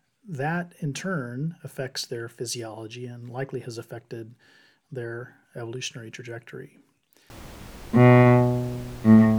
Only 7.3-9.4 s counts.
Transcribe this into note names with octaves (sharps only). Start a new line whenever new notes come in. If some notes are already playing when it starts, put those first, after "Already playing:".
B2
A2